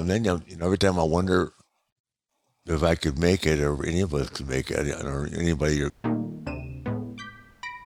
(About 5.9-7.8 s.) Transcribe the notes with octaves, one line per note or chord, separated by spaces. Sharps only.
A#2 D#3 G3 A3 A#3 D#4
D2 C3 D4 D#7 E7
A2 G#3 B3
D6 G6 B6
B5 A#6 D7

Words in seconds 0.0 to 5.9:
And then you know, every time I wonder if I could make it, or any of us could make it, or anybody you're